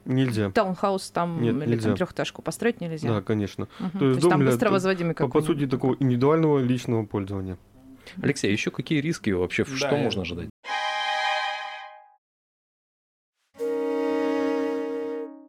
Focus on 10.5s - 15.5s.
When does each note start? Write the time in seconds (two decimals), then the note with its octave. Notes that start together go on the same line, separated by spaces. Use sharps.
10.65 D#5 G5 G#5 B5 C6
13.59 C#4 D#4 A#4